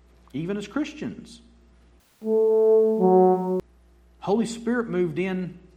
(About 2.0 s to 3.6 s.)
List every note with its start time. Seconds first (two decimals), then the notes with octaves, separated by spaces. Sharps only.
2.24 A3
2.99 F#3